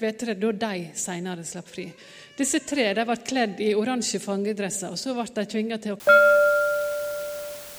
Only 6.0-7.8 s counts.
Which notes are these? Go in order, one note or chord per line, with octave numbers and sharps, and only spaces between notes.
D5 F6